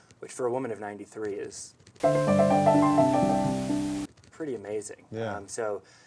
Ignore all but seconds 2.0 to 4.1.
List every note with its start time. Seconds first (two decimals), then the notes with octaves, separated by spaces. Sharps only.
2.03 D3 C5 E5
2.15 C5
2.27 G2 D5
2.39 C5 E5
2.50 D3 D5 G5
2.66 E5 A5
2.74 D4
2.82 G5 C6
2.98 C3 E5 A5
3.13 D5 G5
3.22 C2
3.29 D5 G5
3.45 C3
3.69 D4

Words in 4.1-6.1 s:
pretty amazing. Yeah. Um, so